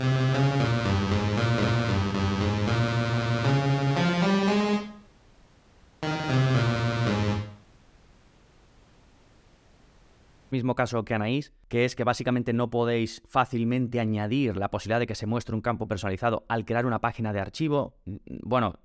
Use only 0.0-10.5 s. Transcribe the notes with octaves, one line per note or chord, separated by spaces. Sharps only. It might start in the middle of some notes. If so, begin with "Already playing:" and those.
Already playing: C3
C#3
A#2
G2
G#2
A#2
G#2
A#2
G2
G2
G#2
A#2
C#3
F3
G3
G#3
D#3
C3
A#2
G#2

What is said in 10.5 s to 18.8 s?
mismo caso que Anaís, que es que básicamente no podéis fácilmente añadir la posibilidad de que se muestre un campo personalizado al crear una página de archivo, bueno,